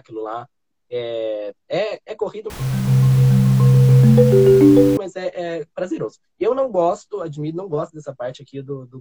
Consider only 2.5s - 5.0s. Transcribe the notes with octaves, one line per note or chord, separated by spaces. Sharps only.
C3
G3
C3
C3
C3
G3
C3
C3
C3
C3
A3
B4
G4
G4
D4
B4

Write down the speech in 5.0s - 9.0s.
mas é, é, prazeroso. Eu não gosto, admito, não gosto dessa parte aqui do, do